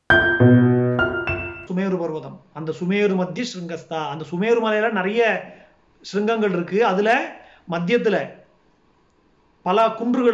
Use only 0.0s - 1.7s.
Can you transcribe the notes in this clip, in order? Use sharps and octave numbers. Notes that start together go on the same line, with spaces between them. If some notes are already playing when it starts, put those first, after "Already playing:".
G6
B2
F6
E7